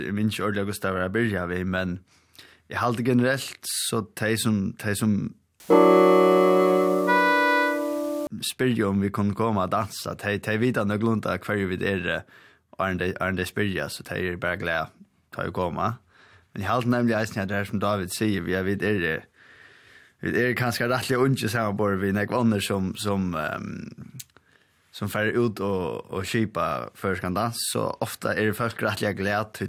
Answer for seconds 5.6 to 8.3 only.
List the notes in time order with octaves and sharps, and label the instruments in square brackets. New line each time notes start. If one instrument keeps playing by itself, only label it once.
[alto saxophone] F#3 [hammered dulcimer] D4 E4 [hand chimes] A#4
[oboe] B4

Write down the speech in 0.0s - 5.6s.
Jag minns inte ordentligt Gustav jag började vi, men jag hade generellt så de som, de som